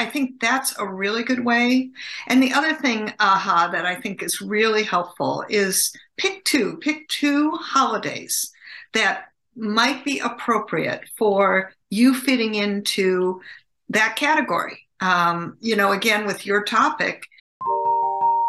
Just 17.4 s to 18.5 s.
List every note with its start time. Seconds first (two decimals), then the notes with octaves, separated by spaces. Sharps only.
17.61 C6
17.66 G4 A#4 D5 A#5
17.85 A#5
18.02 G4 D5 G5
18.21 A#5